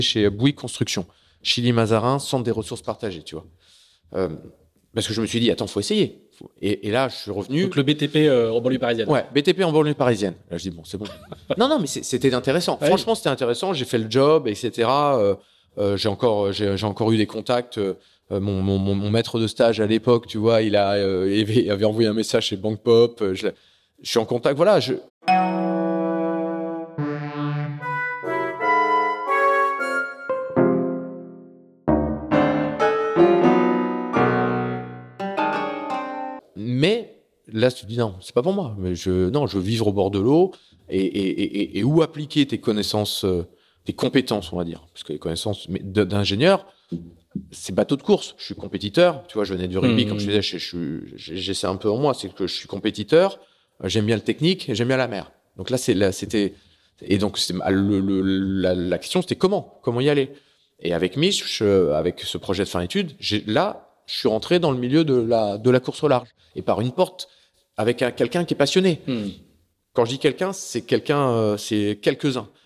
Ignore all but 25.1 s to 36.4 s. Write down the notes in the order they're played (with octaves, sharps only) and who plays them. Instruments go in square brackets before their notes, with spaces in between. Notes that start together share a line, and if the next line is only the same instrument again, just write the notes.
[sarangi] E3 [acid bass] F#3 [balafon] F#5
[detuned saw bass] D3
[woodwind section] B4
F#2 C3 E4
G#2 A4 F5 B5
C#4 G4 A4 C#5
F2 C#5 F6
[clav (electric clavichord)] C5
C3 F3 G#3
D2 D#4
[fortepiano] G#1 D2 D4 C5 F#5
A4 D#5 G#5 F#6
F3 G3 C#4 F4
F3 F#3 B3 D#4
B1 F#3 G#4 A#4 D6
[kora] G3
[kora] D#3 G3 G#3 [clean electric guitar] D#5 A5
[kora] D4 G#4 C#5
C4 G5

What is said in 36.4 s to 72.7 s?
mais là, tu te dis non, c'est pas pour moi. Mais je, non, je veux vivre au bord de l'eau et, et, et, et où appliquer tes connaissances, tes compétences, on va dire, parce que les connaissances d'ingénieur, c'est bateau de course. Je suis compétiteur. Tu vois, je venais du rugby, Mhm. comme je disais, je, je, ça un peu en moi, c'est que je suis compétiteur. J'aime bien le technique et j'aime bien la mer. Donc là, c'est là, c'était et donc c'est le, le- la, la question, c'était comment, comment y aller? Et avec Mich, je- avec ce projet de fin d'études, j'ai là, je suis rentré dans le milieu de la de la course au large et par une porte avec un- quelqu'un qui est passionné. Hmm. Quand je dis quelqu'un, c'est quelqu'un, euh, c'est quelques-uns.